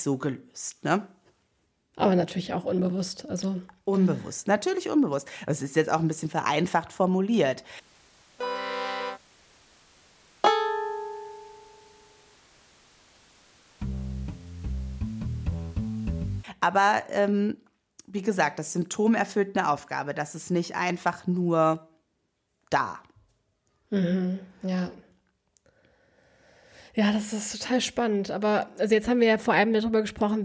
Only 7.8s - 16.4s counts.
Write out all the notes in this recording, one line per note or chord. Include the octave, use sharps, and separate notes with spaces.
G3 C4 B4 B5
G#4 A4
C2
F2
C2
A2
D#1
E2
A2
E2
G1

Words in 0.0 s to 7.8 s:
so gelöst, ne? Aber natürlich auch unbewusst, also. Unbewusst, natürlich unbewusst. Es ist jetzt auch ein bisschen vereinfacht formuliert.